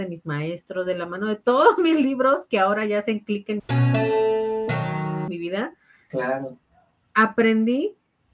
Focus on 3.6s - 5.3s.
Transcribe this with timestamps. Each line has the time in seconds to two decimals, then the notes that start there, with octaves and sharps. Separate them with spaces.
3.69 B2 C#4
3.94 A3
4.69 D#3 F#3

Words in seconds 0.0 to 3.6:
de mis maestros, de la mano de todos mis libros que ahora ya hacen clic en